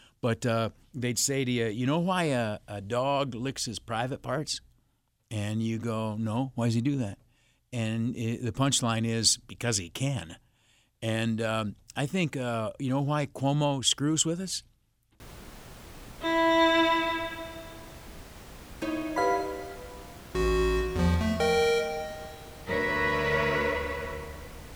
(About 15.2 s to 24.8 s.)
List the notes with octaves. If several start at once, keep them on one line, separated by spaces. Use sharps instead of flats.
E4
D#4 E4 C#5
G4 B4 D5 F5 B5
A1 F#4
E2 F3
A3
A#4 D#5 G5
D2 A#4 B4 C#5 E5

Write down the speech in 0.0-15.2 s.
But uh, they'd say to you, you know why a, a dog licks his private parts? And you go, no, why does he do that? And it, the punchline is because he can. And um, I think, uh, you know why Cuomo screws with us?